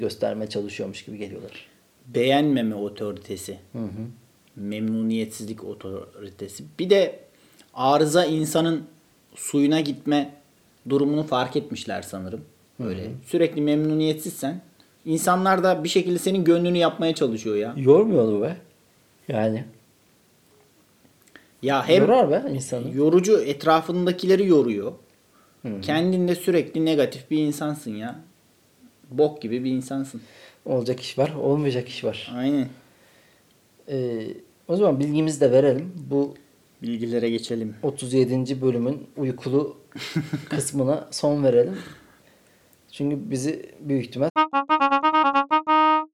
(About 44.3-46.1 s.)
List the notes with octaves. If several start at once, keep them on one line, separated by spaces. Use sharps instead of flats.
D#4
C#4
D#4
C#4
C#4
D#4
D#4
C#4
C#4
D#4
D#4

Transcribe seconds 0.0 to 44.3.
göstermeye çalışıyormuş gibi geliyorlar. Beğenmeme otoritesi. Hı hı. Memnuniyetsizlik otoritesi. Bir de arıza insanın suyuna gitme durumunu fark etmişler sanırım. Böyle. Sürekli memnuniyetsizsen insanlar da bir şekilde senin gönlünü yapmaya çalışıyor ya. Yormuyor mu be? Yani. Ya hem Yorar be insanı. yorucu etrafındakileri yoruyor. Kendinde sürekli negatif bir insansın ya. Bok gibi bir insansın. Olacak iş var, olmayacak iş var. Aynen. Ee, o zaman bilgimizi de verelim. Bu Bilgilere geçelim. 37. bölümün uykulu kısmına son verelim. Çünkü bizi büyük ihtimal